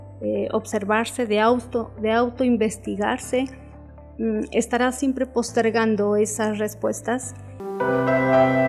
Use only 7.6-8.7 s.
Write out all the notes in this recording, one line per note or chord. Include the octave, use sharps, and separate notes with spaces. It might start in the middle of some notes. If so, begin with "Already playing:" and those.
Already playing: G3
C3 B4
C5 E5
C3
E5 G5